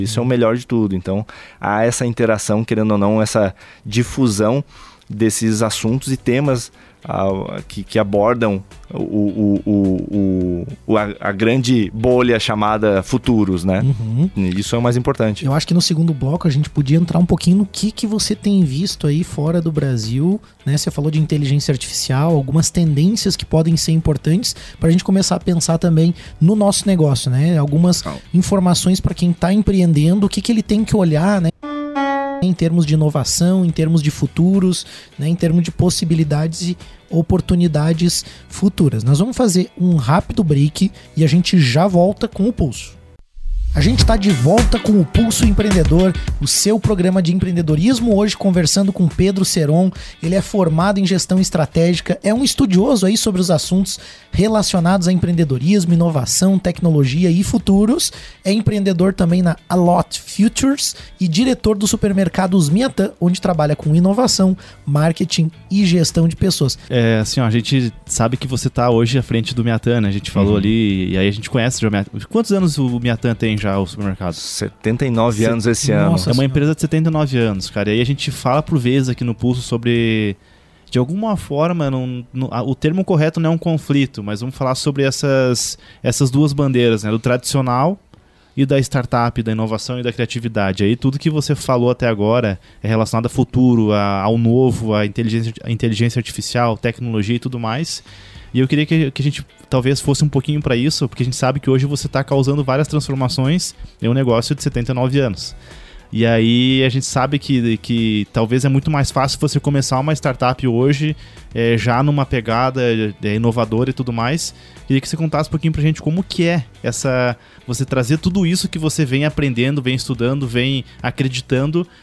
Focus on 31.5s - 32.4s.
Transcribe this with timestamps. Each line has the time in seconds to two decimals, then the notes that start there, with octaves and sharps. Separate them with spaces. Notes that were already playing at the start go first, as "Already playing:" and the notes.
31.63 D4
31.96 C#4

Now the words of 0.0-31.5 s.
Uhum. Isso é o melhor de tudo. Então, há essa interação, querendo ou não, essa difusão desses assuntos e temas uh, que, que abordam o, o, o, o a, a, grande bolha chamada futuros, né? Uhum. Isso é o mais importante. Eu acho que no segundo bloco a gente podia entrar um pouquinho no que, que você tem visto aí fora do Brasil, né? Você falou de inteligência artificial, algumas tendências que podem ser importantes para a gente começar a pensar também no nosso negócio, né? Algumas informações para quem está empreendendo, o que, que ele tem que olhar, né?